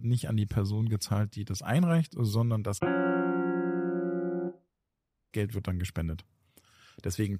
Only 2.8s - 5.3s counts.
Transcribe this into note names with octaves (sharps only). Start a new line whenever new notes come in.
F3 F#3 C#4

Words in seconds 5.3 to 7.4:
Geld wird dann gespendet. Deswegen